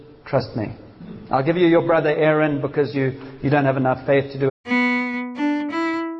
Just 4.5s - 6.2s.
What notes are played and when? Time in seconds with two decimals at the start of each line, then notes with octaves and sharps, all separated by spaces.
4.67 B3
5.36 D4
5.71 E4